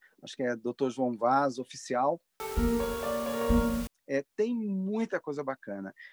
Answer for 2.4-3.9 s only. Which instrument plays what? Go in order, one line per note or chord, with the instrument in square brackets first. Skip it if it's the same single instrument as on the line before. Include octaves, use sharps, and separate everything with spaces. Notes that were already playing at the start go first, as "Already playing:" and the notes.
Already playing: [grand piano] G4 A4
[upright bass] A#3 [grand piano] A#4
[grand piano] C#5
D5
C#5
A#4
C#5
[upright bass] A#3